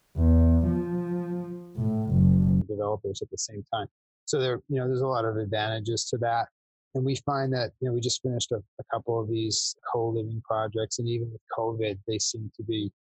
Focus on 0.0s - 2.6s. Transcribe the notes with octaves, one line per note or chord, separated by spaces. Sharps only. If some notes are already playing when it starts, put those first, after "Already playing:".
E2
F3
A2
F#1